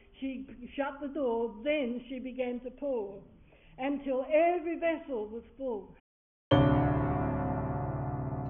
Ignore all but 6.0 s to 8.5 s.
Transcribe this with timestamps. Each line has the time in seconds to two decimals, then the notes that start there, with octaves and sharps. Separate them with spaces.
6.51 D1 C2 D4 C#5 G7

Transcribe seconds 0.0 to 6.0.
She shut the door, then she began to pour until every vessel was full.